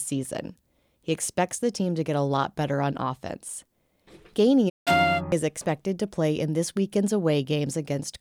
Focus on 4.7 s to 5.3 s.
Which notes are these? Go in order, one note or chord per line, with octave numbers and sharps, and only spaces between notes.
F2 D#3 F#3 C#4 F5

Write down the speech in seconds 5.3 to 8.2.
is expected to play in this weekend's away games against